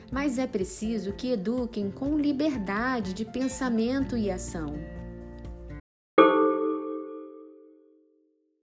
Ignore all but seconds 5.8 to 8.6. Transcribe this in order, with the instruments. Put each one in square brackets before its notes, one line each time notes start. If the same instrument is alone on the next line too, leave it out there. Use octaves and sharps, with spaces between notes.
[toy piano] D#4 G4 A4 C5 D6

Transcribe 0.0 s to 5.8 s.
mas é preciso que eduquem com liberdade de pensamento e ação.